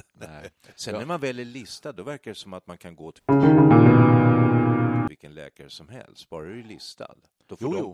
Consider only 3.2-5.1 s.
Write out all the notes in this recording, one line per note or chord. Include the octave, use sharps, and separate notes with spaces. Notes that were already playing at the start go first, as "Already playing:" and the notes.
C#3
D#3
C#3
A#2
B2